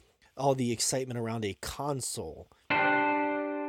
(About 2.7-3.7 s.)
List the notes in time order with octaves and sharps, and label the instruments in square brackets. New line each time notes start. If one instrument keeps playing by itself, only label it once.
[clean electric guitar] D4 G4 C5